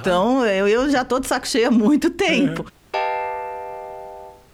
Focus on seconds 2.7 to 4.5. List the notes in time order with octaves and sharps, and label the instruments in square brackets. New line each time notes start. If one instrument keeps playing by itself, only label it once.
[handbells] G4 B4 D#5 F5 G5 A5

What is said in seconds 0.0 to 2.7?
Então, eu, eu já tô de saco cheio há muito tempo.